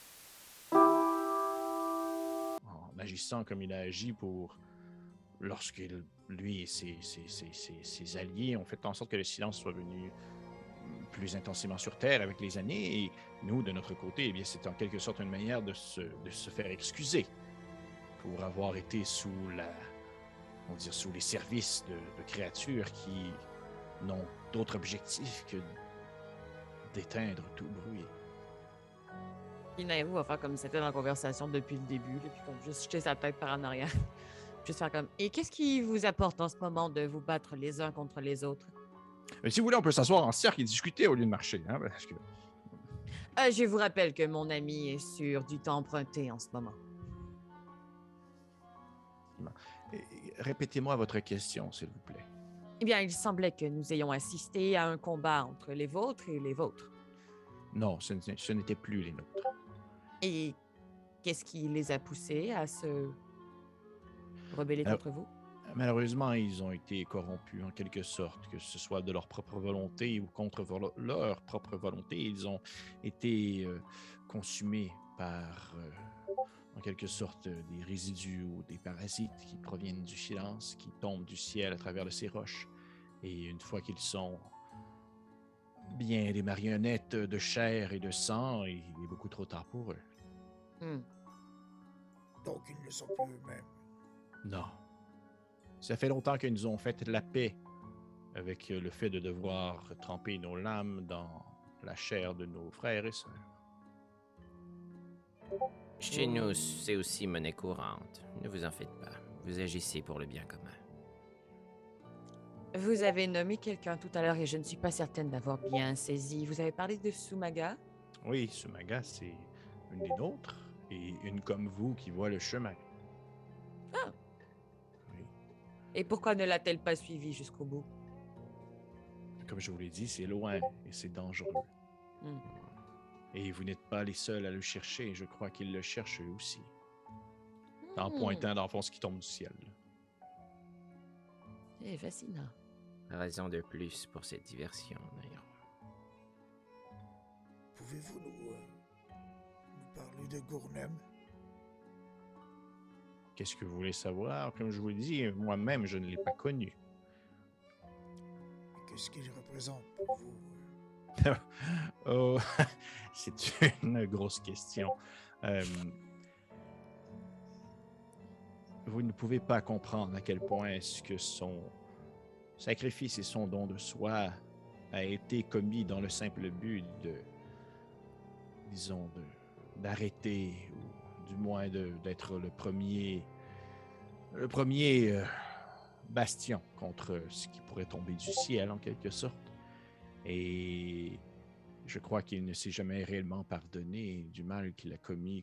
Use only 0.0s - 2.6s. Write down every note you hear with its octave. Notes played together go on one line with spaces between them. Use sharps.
E4 G4